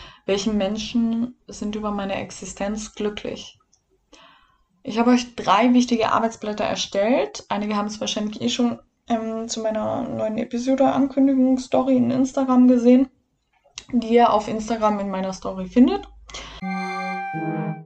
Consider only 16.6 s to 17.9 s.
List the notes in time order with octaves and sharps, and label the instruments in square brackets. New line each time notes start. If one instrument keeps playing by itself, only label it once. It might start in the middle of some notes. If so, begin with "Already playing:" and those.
[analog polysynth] F#3 D6 C7 [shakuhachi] G5
[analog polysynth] D#3 E3 G#3